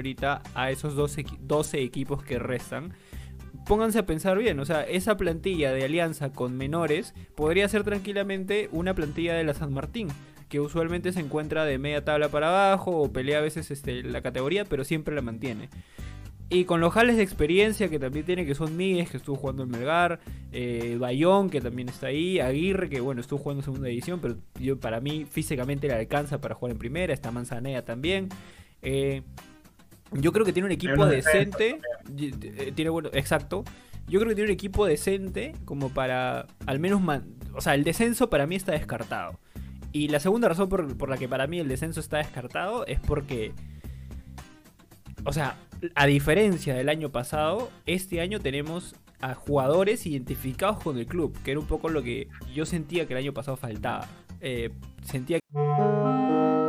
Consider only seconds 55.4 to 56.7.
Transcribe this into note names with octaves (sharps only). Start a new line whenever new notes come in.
D3
G#3
C4
D#3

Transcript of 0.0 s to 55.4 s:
ahorita a esos 12, equi- 12 equipos que restan? Pónganse a pensar bien, o sea, esa plantilla de Alianza con menores podría ser tranquilamente una plantilla de la San Martín, que usualmente se encuentra de media tabla para abajo o pelea a veces este, la categoría, pero siempre la mantiene. Y con los jales de experiencia que también tiene, que son Míguez, que estuvo jugando en Melgar, eh, Bayón, que también está ahí, Aguirre, que bueno, estuvo jugando en segunda división, pero yo, para mí físicamente le alcanza para jugar en primera, está Manzanea también. Eh, yo creo que tiene un equipo decente, eh, tiene bueno, exacto. Yo creo que tiene un equipo decente como para al menos man- o sea, el descenso para mí está descartado. Y la segunda razón por, por la que para mí el descenso está descartado es porque o sea, a diferencia del año pasado, este año tenemos a jugadores identificados con el club, que era un poco lo que yo sentía que el año pasado faltaba. Eh, sentía